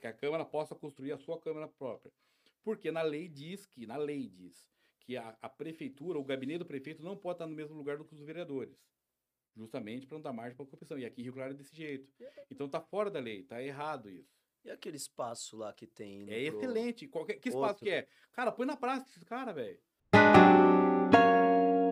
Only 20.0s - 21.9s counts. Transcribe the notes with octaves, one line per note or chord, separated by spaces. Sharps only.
G#3 D4 B4
F#3 C4 D4 G4
C#4 A#4 C#5 F5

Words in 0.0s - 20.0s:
que a Câmara possa construir a sua Câmara própria. Porque na lei diz que, na lei diz que a, a prefeitura, o gabinete do prefeito não pode estar no mesmo lugar do que os vereadores. Justamente para não dar margem para corrupção. E aqui em Rio Claro é desse jeito. Então está fora da lei, está errado isso. E aquele espaço lá que tem? É excelente. Qualquer... Que espaço Outro. que é? Cara, põe na praça esses caras, velho.